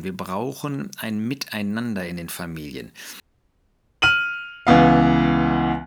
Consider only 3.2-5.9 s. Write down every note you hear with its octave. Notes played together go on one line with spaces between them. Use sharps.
F6 D#7 F#7
C#2 E3 B3 F5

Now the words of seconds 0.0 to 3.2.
Wir brauchen ein Miteinander in den Familien.